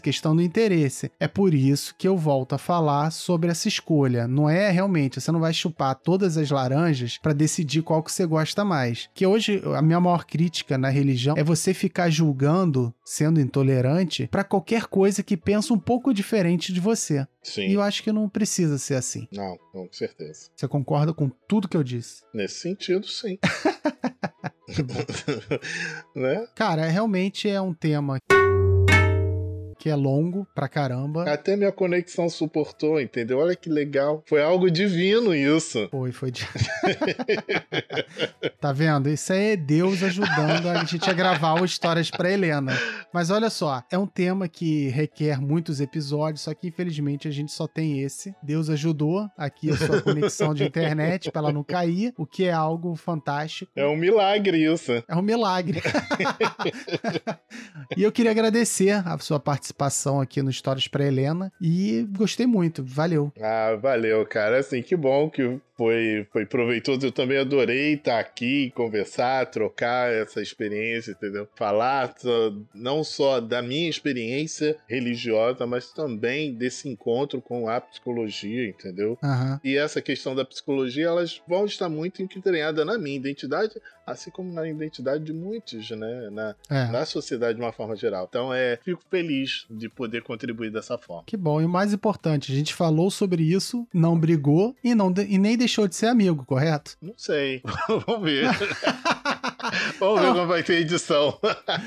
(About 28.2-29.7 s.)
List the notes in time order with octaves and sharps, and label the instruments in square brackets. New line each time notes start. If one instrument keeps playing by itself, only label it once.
[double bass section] F#2 [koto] F#4 [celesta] G4
[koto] D#4 A4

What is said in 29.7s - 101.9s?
que é longo pra caramba. Até minha conexão suportou, entendeu? Olha que legal. Foi algo divino isso. Foi, foi. tá vendo? Isso aí é Deus ajudando a gente a gravar o Histórias pra Helena. Mas olha só, é um tema que requer muitos episódios, só que infelizmente a gente só tem esse. Deus ajudou aqui a sua conexão de internet pra ela não cair, o que é algo fantástico. É um milagre isso. É um milagre. e eu queria agradecer a sua participação aqui no Histórias para Helena e gostei muito, valeu. Ah, valeu, cara. Assim, que bom que foi, foi proveitoso. Eu também adorei estar aqui, conversar, trocar essa experiência, entendeu? Falar não só da minha experiência religiosa, mas também desse encontro com a psicologia, entendeu? Uhum. E essa questão da psicologia, elas vão estar muito entranhadas na minha identidade, assim como na identidade de muitos, né? Na, é. na sociedade de uma forma geral. Então, é, fico feliz de poder contribuir dessa forma. Que bom. E o mais importante, a gente falou sobre isso, não brigou e, não, e nem deixou de ser amigo, correto? Não sei. Vamos ver. Vamos ver como vai ter edição.